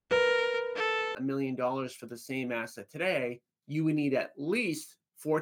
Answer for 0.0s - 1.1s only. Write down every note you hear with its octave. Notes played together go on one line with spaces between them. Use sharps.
A#4 B4
A4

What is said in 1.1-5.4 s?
a million dollars for the same asset today, you would need at least four